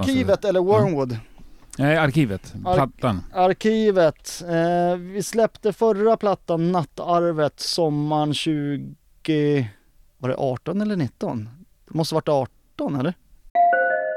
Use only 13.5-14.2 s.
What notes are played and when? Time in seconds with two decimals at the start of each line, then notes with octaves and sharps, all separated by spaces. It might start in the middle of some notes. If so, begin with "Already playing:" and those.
13.55 F5
13.73 C5
13.90 D#5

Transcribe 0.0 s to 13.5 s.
Arkivet eller Wormwood. Nej, arkivet. Plattan. Ar arkivet. Eh, vi släppte förra plattan, Nattarvet, sommaren 20... Var det 18 eller 19? Det måste varit 18 eller?